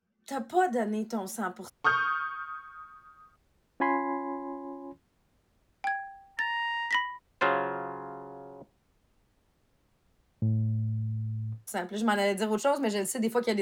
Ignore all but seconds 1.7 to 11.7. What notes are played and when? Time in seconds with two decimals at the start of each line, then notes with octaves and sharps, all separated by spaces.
1.84 C#6 D#6 F6 G6
3.80 C#4 F4 C#5 G#5 B5 C6
5.84 G5 G#6
6.39 A#5 A6
6.91 B5 A#6 B6
7.41 C#3 F#3 F4 C5
10.42 A2